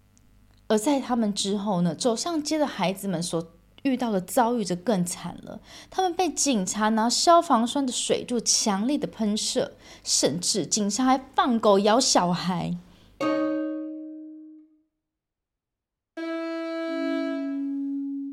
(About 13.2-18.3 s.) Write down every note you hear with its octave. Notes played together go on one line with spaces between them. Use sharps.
D#4 C#5
E4
C#4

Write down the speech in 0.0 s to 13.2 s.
而在他们之后呢，走上街的孩子们所遇到的遭遇就更惨了。他们被警察拿消防栓的水柱强力的喷射，甚至警察还放狗咬小孩。